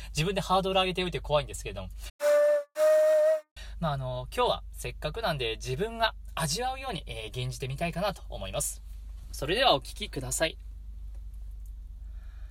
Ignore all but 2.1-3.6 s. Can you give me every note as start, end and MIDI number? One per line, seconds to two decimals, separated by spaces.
2.22 2.55 74
2.77 3.33 75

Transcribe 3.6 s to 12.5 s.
まあ、あの、今日はせっかくなんで自分が味わうように、えー、現じてみたいかなと思います。それではお聴きください。